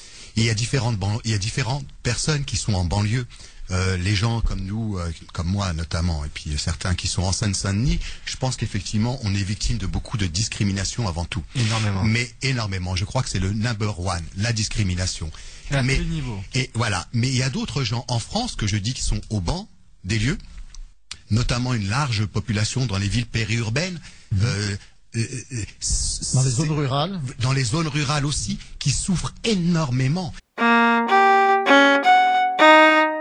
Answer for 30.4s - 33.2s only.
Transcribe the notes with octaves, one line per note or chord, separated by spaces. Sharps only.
A#3
G4
C#4
F#5
D#4